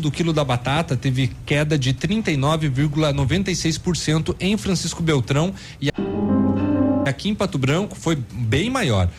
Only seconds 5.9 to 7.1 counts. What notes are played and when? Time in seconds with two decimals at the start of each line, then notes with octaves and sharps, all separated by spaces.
5.98 G3
6.14 G#3
6.29 C4
6.44 C#4
6.60 D4
6.75 C4
6.85 C#4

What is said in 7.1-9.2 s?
aqui em Pato Branco foi bem maior,